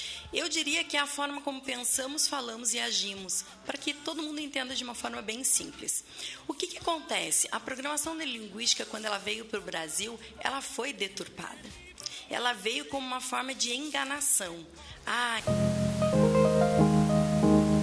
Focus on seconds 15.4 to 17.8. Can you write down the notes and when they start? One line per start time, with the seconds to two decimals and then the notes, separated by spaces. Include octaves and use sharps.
15.47 F2 C3 F3 G#3 D#5
16.02 D#5
16.12 D#2 D#3 G#3 C5
16.23 A#4
16.35 C5
16.45 D#5
16.61 F5
16.78 D#2 D#3 G#3
17.09 D#5
17.43 D#2 D#3 G#3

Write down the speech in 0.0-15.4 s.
Eu diria que é a forma como pensamos, falamos e agimos, para que todo mundo entenda de uma forma bem simples. O que, que acontece? A programação neurolinguística, quando ela veio para o Brasil, ela foi deturpada. Ela veio como uma forma de enganação. Ah,